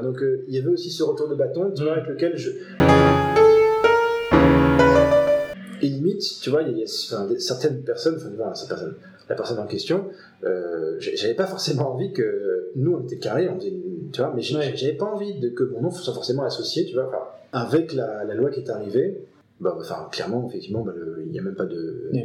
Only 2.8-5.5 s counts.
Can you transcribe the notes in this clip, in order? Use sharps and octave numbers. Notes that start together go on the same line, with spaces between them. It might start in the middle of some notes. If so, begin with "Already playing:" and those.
Already playing: F2 C#3 E3
G#4
A4
A#4
D#2 C#3 E3
B4
D5
D5
D5